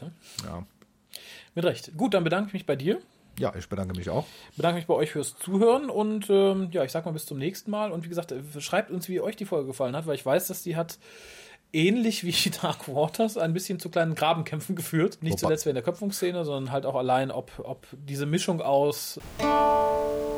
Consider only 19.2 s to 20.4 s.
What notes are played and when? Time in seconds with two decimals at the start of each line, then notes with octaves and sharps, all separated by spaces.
19.39 A3 D4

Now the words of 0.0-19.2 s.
Ne? Ja. Mit Recht. Gut, dann bedanke ich mich bei dir. Ja, ich bedanke mich auch. Bedanke mich bei euch fürs Zuhören und ähm, ja, ich sag mal bis zum nächsten Mal. Und wie gesagt, äh, schreibt uns, wie euch die Folge gefallen hat, weil ich weiß, dass die hat ähnlich wie Dark Waters ein bisschen zu kleinen Grabenkämpfen geführt. Nicht Wobei- zuletzt wegen der Köpfungsszene, sondern halt auch allein, ob, ob diese Mischung aus